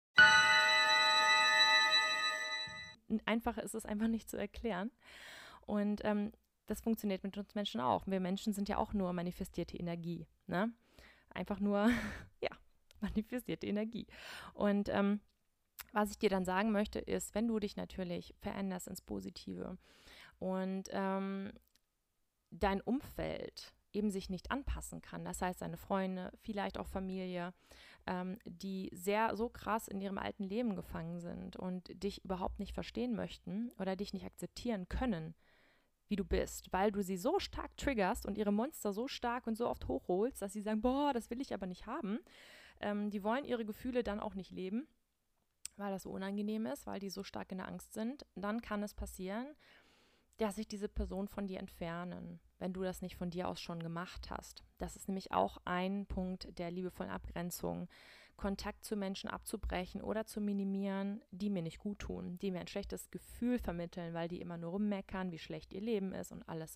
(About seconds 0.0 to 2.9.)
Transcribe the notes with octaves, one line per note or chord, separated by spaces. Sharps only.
D#5 A5 F#6 B6